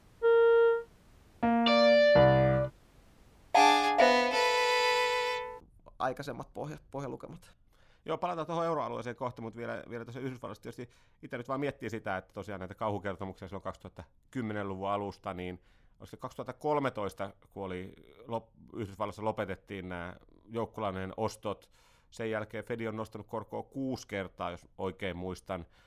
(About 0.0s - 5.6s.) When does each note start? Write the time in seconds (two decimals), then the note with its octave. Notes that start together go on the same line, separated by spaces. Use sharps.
0.23 A#4
1.43 A#3
1.68 D5
2.15 C2
3.55 D4 G#4 F5 F#5 A5
3.98 B3 C5 E5 F5
4.31 A4 B4